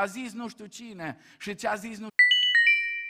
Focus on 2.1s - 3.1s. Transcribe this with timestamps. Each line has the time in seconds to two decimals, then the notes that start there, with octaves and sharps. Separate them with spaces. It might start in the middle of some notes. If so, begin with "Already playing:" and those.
2.19 B6
2.31 F#7
2.43 F#7
2.55 A#6
2.67 D7